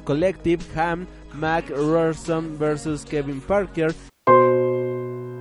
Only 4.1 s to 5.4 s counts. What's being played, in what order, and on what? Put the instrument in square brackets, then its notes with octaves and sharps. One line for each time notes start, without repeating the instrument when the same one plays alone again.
[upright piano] B2 C5 C6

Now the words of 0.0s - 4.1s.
Collective, Ham, Mac Rorson vs Kevin Parker,